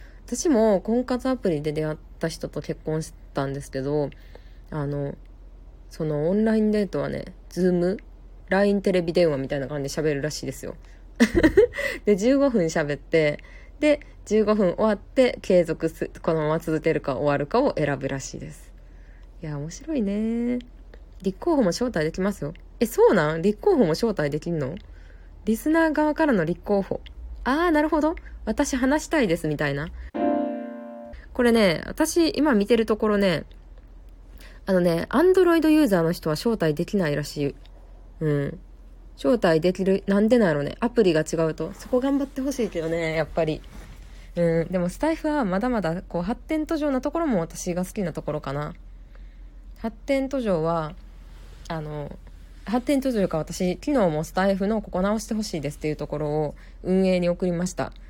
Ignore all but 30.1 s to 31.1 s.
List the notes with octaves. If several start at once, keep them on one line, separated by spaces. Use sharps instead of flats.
A#3 C4 D4 E4 F4